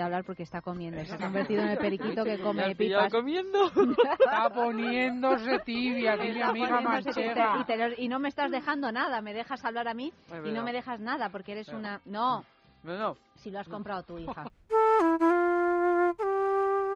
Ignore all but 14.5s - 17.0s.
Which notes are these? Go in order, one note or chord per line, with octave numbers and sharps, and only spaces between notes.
A4
E4
E4
F4
A4
G4